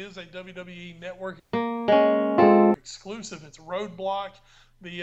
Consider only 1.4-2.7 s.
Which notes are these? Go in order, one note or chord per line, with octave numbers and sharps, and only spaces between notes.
A#3
G#3 C#4
G#3 C4 F4 A4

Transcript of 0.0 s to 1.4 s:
is a WWE Network